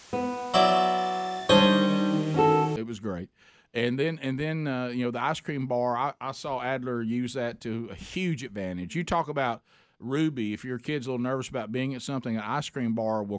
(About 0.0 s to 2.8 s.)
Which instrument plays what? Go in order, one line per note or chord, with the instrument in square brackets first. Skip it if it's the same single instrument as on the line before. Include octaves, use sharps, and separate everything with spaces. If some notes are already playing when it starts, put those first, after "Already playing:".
[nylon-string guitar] B3
[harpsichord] F#3 E4 D5 [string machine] A6
[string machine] D#3 [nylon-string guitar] G3 D4 C5 [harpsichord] C#5 D#5 G#5
[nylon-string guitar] C#4 F#4 A4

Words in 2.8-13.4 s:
it was great. And then, and then, uh, you know, the ice cream bar. I, I saw Adler use that to a huge advantage. You talk about Ruby. If your kid's a little nervous about being at something, an ice cream bar will